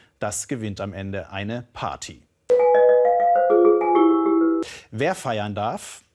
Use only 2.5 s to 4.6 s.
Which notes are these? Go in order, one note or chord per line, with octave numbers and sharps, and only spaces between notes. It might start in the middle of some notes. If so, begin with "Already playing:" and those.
Already playing: B4
G#5
D#5
D#5
F5
F5
C5
F4 G#4
G#4
G#5
E4 G4
G4
G4
B4